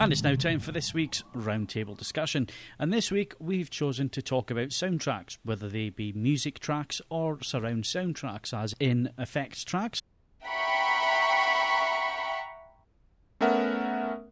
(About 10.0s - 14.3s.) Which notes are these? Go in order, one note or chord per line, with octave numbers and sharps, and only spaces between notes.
E5 F#5 G5 A#5 B5 C#6
A3 B3 C#4 A#4 E5 F#5